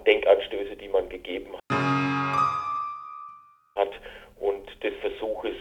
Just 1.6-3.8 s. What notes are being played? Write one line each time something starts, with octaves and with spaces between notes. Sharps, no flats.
F#2 C#3
D6 D#6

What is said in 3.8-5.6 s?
hat und des Versuches